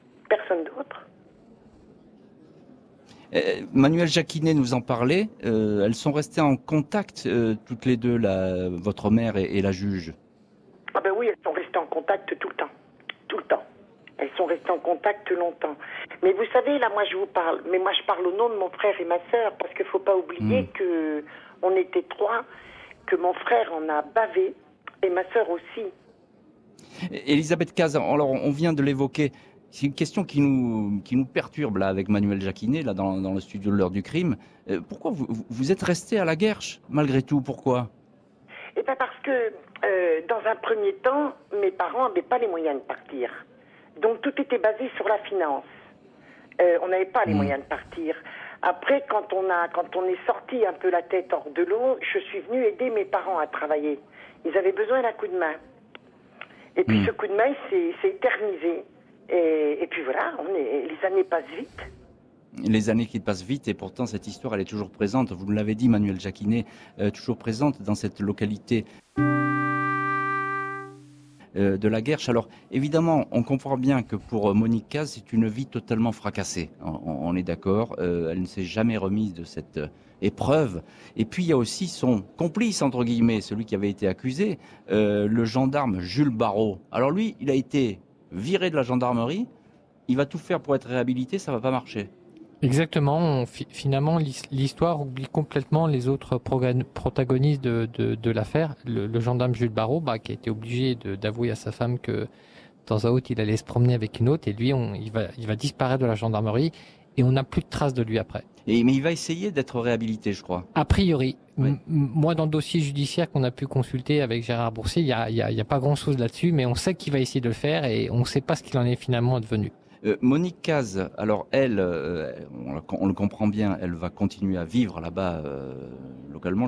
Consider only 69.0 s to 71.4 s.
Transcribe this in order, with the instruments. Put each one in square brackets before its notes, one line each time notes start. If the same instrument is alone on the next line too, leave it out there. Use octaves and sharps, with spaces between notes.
[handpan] C3 D4 [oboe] G4